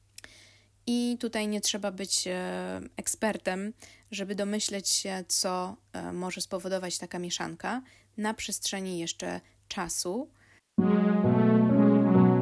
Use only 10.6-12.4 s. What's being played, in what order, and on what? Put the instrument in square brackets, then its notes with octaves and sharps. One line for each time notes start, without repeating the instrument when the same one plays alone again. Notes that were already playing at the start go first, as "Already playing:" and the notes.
[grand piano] F#3 [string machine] G#3
[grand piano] B2 [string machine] A3
[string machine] G#3 [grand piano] C#4
[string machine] F#3
[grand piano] B2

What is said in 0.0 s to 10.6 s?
I tutaj nie trzeba być e, ekspertem, żeby domyśleć się, co e, może spowodować taka mieszanka na przestrzeni jeszcze czasu.